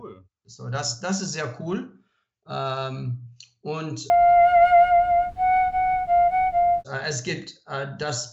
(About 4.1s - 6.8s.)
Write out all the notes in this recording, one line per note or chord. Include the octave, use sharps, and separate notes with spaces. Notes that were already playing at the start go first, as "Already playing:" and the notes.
Already playing: F5
F#5
F#5
F5
F#5
F5